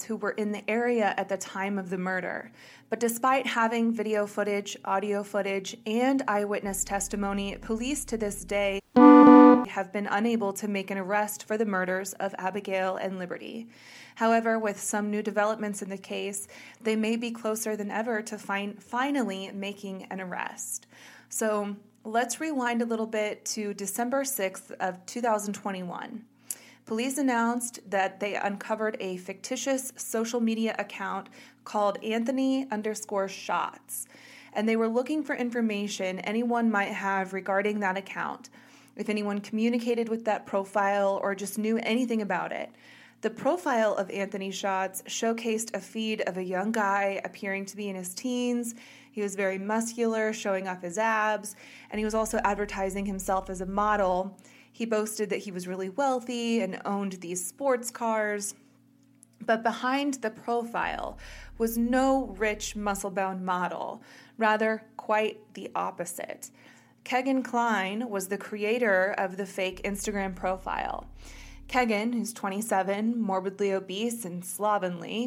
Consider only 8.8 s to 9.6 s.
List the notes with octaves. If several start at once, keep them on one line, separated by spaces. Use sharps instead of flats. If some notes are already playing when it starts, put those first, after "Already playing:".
B3 D4
B3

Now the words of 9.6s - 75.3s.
have been unable to make an arrest for the murders of Abigail and Liberty. However, with some new developments in the case, they may be closer than ever to finally making an arrest. So let's rewind a little bit to December 6th of 2021. Police announced that they uncovered a fictitious social media account called Anthony underscore shots, and they were looking for information anyone might have regarding that account. If anyone communicated with that profile or just knew anything about it. The profile of Anthony Shots showcased a feed of a young guy appearing to be in his teens. He was very muscular, showing off his abs, and he was also advertising himself as a model. He boasted that he was really wealthy and owned these sports cars. But behind the profile was no rich, muscle bound model, rather, quite the opposite. Kegan Kline was the creator of the fake Instagram profile. Kegan, who's 27, morbidly obese and slovenly,